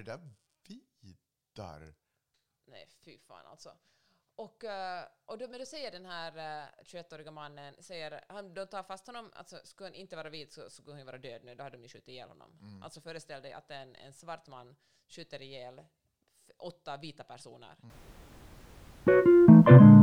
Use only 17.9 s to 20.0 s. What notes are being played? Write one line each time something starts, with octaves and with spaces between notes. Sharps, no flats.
F#4 B4 C#5
F4
E3 A3 D#4
C3 B3 F4 B4 D5 C6
A#2 D3 G#3 C6